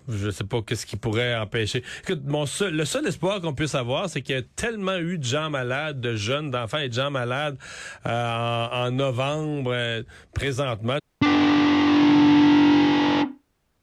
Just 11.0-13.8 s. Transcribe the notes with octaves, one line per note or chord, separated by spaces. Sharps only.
B3 D4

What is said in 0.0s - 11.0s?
Je sais pas qu'est-ce qui pourrait empêcher. Écoute, mon seul, le seul espoir qu'on puisse avoir, c'est qu'il y a tellement eu de gens malades, de jeunes, d'enfants et de gens malades euh, en, novembre euh, présentement.